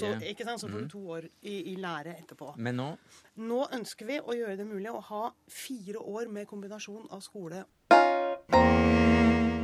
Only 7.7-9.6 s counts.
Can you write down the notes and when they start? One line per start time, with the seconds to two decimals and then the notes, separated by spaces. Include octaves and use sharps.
7.91 C#4 D#4 F4
8.53 E2 A#3 C4 A#5